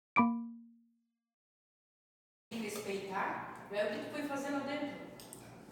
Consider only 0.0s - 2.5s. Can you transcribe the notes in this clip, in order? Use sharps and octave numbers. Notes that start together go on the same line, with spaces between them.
A#3 B5 D6 D7